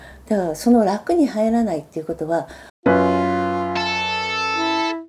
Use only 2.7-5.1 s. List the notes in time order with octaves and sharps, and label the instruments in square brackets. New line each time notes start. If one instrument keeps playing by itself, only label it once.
[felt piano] F#2 C#4 B4 [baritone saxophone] F4
[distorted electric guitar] A4
[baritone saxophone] E4